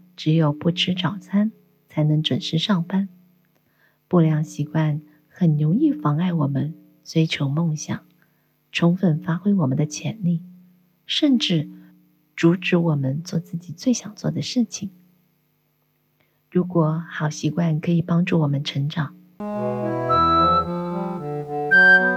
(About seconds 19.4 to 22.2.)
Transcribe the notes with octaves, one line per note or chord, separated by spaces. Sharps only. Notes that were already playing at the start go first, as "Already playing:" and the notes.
Already playing: G#3
B2
E4
E2 E6
F3
F3
G3
D3
D3
F#3 G6
B3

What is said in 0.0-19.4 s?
只有不吃早餐才能准时上班。不良习惯很容易妨碍我们追求梦想，充分发挥我们的潜力。甚至阻止我们做自己最想做的事情。如果好习惯可以帮助我们成长，